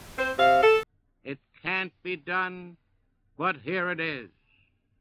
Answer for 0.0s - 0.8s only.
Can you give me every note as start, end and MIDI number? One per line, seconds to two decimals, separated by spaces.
0.17 0.31 60
0.17 0.31 72
0.38 0.59 48
0.38 0.59 77
0.62 0.77 69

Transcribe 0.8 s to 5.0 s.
It can't be done, but here it is.